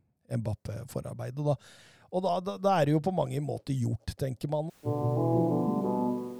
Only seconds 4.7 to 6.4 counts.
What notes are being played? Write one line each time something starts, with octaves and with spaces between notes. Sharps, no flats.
B2 D3
B2
E3 D4
F3
D3 B3
G3
B2 B3
B3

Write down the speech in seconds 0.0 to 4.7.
Mbappe-forarbeid. Og, da, og da, da, da er det jo på mange måter gjort, tenker man.